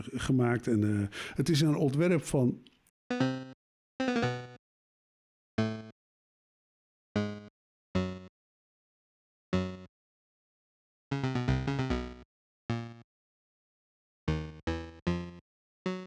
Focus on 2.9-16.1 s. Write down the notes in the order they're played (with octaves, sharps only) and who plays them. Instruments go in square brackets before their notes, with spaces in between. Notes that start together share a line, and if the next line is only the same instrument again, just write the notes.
[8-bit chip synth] B3
C3 C4
C4
B3
A#3
B2 B3
A2 A3
G#2 G#3
F#2 F#3
F#2 F#3
C#3
C3
B2
C2 C3
C#3
C3
B1 B2
A#2
D#2 D#3
E2 E3
F2 F3
F#3